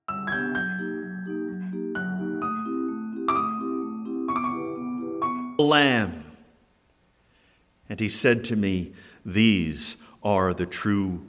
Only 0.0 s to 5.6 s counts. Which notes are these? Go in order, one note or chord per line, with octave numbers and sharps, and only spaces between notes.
G3 E6
G#6
B3 D4 G4 G6
F#3 G6
A#3 D#4 G4
F#3
A#3 D#4 G4
F#3
A#3 D#4 G4
F#3 F#6
A#3 D#4 G4
A3 D#6
C4 E4 G4
A3
C4 E4 G4
D6
A3 D#6
C4 E4 G4
A3
C4 E4 G4
B3 C#6
D6
C#6
E4 G4 B4
B3
E4 G4 B4
B3 C#6